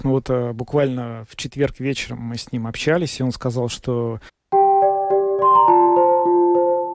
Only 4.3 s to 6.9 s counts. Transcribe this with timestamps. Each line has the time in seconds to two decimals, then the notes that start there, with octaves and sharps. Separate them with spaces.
4.52 G4 G5
4.82 D5
5.10 G4 D5
5.39 D5 C6
5.55 A#5
5.68 F4 A5
5.96 C5
6.26 F4
6.55 C5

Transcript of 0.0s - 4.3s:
Ну вот а, буквально в четверг вечером мы с ним общались, и он сказал, что